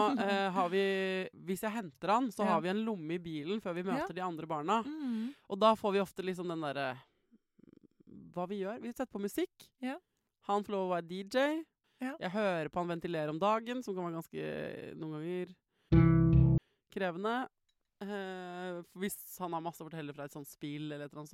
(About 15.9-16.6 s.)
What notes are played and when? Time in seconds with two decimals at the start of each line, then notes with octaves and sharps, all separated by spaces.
15.92 C2 E3
16.33 C2